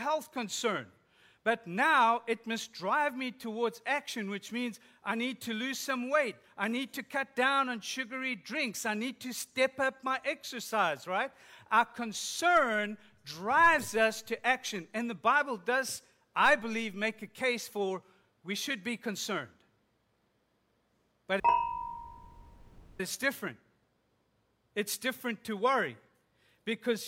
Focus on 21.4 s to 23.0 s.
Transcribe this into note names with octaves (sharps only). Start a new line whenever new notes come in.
A#5 B5